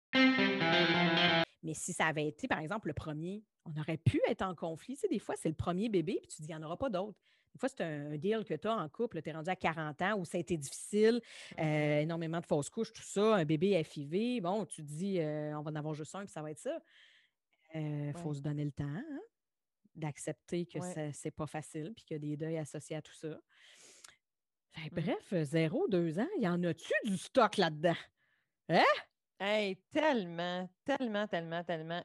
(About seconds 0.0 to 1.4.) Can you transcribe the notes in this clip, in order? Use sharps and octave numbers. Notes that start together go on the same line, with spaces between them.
C4
G3
E3
F3
E3
F3
E3
F3
E3